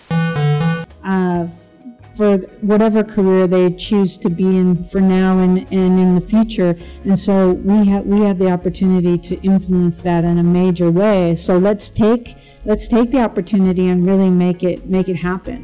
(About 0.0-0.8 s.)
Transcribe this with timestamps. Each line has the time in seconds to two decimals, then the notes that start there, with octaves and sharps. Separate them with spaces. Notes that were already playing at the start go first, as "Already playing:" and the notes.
0.11 E3
0.36 D3
0.60 E3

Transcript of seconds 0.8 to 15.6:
Uh, for whatever career they choose to be in for now and, and in the future. And so we have we have the opportunity to influence that in a major way. So let's take let's take the opportunity and really make it make it happen.